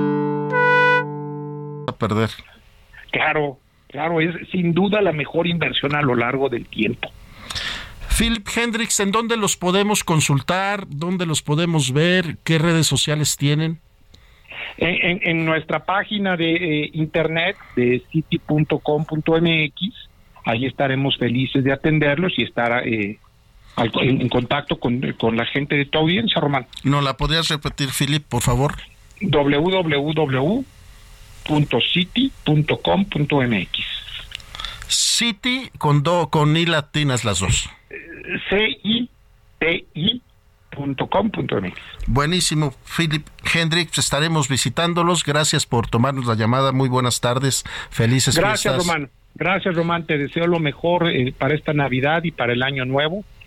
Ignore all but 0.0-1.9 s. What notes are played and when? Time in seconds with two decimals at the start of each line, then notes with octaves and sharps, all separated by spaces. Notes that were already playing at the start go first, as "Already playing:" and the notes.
Already playing: D3 G3 D4
0.53 B4